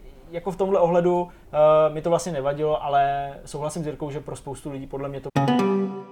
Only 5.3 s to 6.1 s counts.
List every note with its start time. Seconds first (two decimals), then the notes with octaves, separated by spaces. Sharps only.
5.36 C#3
5.48 B3
5.59 G3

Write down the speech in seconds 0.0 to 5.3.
jako v tomhle ohledu uh, mi to vlastně nevadilo, ale souhlasím s Jirkou, že pro spoustu lidí podle mě to